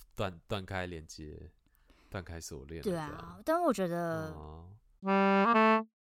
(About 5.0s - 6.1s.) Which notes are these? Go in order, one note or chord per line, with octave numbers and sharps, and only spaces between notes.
G3
A#3
A3